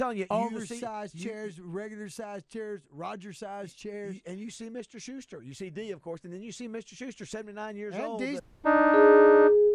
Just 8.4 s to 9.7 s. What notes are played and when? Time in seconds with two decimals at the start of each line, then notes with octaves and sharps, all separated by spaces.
8.65 D4 D#4
8.94 G#4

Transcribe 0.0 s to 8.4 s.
telling you, you see- Oversized you- chairs, regular sized chairs, Roger sized chairs. you- and you see Mr. Schuster. You see D, of course, and then you see Mr. Schuster, 79 years and old. Dee's